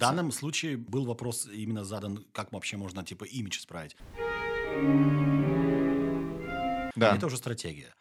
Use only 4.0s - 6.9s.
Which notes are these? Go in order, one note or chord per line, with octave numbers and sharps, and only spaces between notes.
G#4 A#4
D3 A#3 C#4 D#4 G4
C#3 E3 G#3 G4 G#4
C4 F5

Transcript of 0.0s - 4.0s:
данном случае был вопрос именно задан, как вообще можно типа имидж исправить.